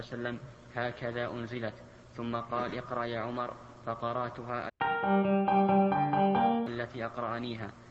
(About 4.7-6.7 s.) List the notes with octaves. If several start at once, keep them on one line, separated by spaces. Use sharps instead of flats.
A#4 G5
G3 G5
G3
G3 G5
G3 G5
D3 G5
G3 G5
A#3 G5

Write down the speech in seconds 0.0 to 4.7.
وسلم هكذا أنزلت. ثم قال اقرأ يا عمر. فقرأتها